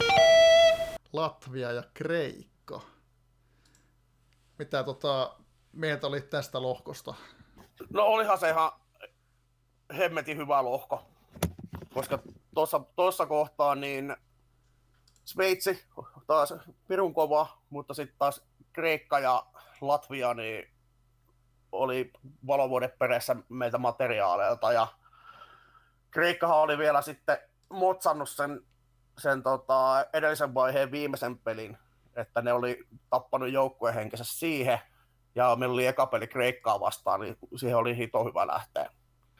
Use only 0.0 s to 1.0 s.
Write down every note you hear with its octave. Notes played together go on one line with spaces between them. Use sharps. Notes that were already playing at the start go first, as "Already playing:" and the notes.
A#4
G5
E5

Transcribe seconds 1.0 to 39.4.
Latvia ja Kreikka. Mitä tota, mieltä oli tästä lohkosta? No olihan se ihan hemmetin hyvä lohko, koska tuossa, tuossa kohtaa niin Sveitsi taas pirun kova, mutta sitten taas Kreikka ja Latvia niin oli valovuoden perässä meitä materiaaleilta ja Kreikkahan oli vielä sitten motsannut sen, sen tota, edellisen vaiheen viimeisen pelin, että ne oli tappanut joukkuehenkensä siihen, ja meillä oli eka peli Kreikkaa vastaan, niin siihen oli hito hyvä lähteä,